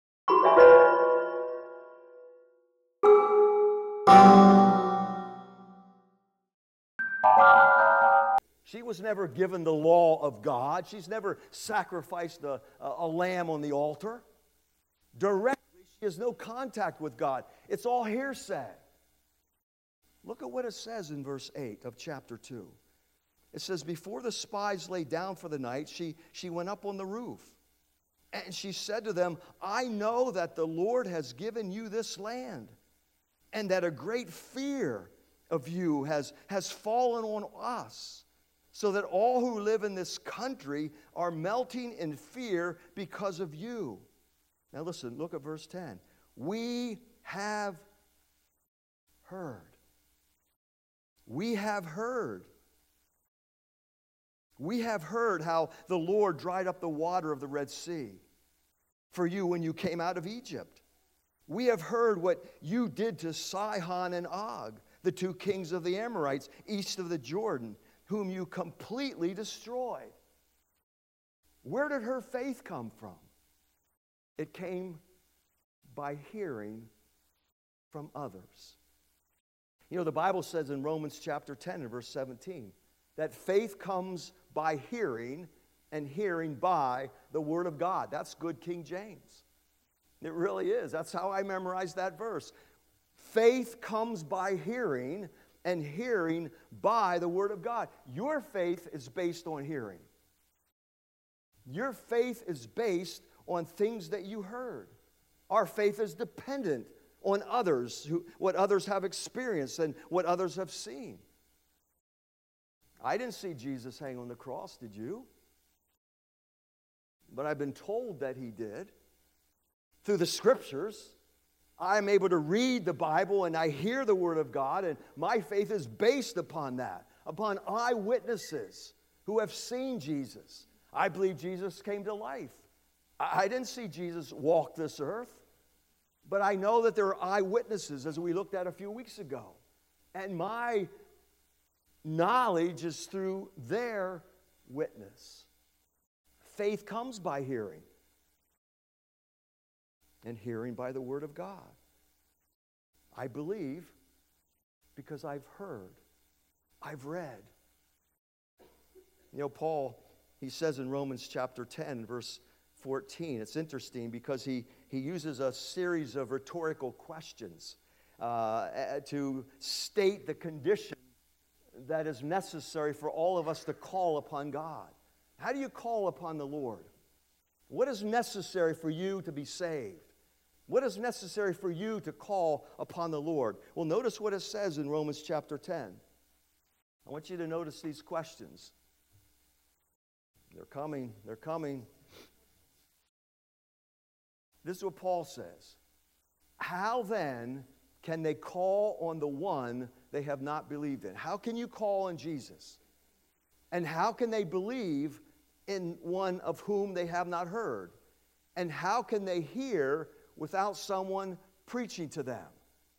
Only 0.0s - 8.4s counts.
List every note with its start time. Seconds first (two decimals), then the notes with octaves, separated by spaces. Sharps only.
0.28 F#4 G#4 B5 C#6
0.43 C#5 D5 E5 G#5 C#6
0.56 F4 B4 C#5 D#5 B5
3.03 G#4 G#5 E6
4.07 B1 F#3 G3 F#4 G5 D6
6.99 G6
7.23 D#5 F#5 G5 A5 B5 D6
7.37 C#5 F#5 D6 F6
7.53 G#5 B5 F6 F#6
7.79 C#5 E5 A#5 D#6 G6
8.02 G5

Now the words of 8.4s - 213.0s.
she was never given the law of God. She's never sacrificed a, a, a, lamb on the altar. Directly, she has no contact with God. It's all hearsay. Look at what it says in verse 8 of chapter 2. It says, Before the spies lay down for the night, she, she went up on the roof. And she said to them, I know that the Lord has given you this land, and that a great fear of you has, has fallen on us, so that all who live in this country are melting in fear because of you. Now, listen, look at verse 10. We have heard. We have heard we have heard how the Lord dried up the water of the Red Sea for you when you came out of Egypt. We have heard what you did to Sihon and Og, the two kings of the Amorites east of the Jordan, whom you completely destroyed. Where did her faith come from? It came by hearing from others. You know, the Bible says in Romans chapter 10 and verse 17 that faith comes by hearing, and hearing by the Word of God. That's good King James. It really is. That's how I memorized that verse. Faith comes by hearing, and hearing by the Word of God. Your faith is based on hearing. Your faith is based on things that you heard. Our faith is dependent on others, who, what others have experienced and what others have seen. I didn't see Jesus hang on the cross, did you? But I've been told that he did. Through the scriptures, I'm able to read the Bible and I hear the Word of God, and my faith is based upon that, upon eyewitnesses who have seen Jesus. I believe Jesus came to life. I didn't see Jesus walk this earth, but I know that there are eyewitnesses, as we looked at a few weeks ago. And my Knowledge is through their witness. Faith comes by hearing, and hearing by the Word of God. I believe because I've heard, I've read. You know, Paul, he says in Romans chapter 10, verse 14, it's interesting because he, he uses a series of rhetorical questions uh, to state the condition that is necessary for all of us to call upon God. How do you call upon the Lord? What is necessary for you to be saved? What is necessary for you to call upon the Lord? Well, notice what it says in Romans chapter 10. I want you to notice these questions. They're coming, they're coming. This is what Paul says How then can they call on the one they have not believed in? How can you call on Jesus? And how can they believe in one of whom they have not heard? And how can they hear without someone preaching to them.